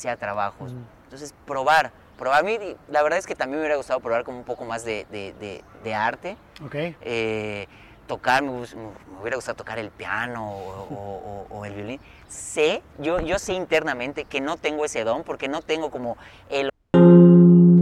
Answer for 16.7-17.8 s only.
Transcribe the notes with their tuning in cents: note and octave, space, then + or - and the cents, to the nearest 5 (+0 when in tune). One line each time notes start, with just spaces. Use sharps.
F3 +0 C4 +35 G#4 +0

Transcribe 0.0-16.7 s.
sea trabajo. Entonces, probar, probar. A mí, la verdad es que también me hubiera gustado probar como un poco más de, de- de- de arte. ¿Ok? Eh, tocar, me, me hubiera gustado tocar el piano o, o- o- o el violín. Sé, yo, yo sé internamente que no tengo ese don porque no tengo como el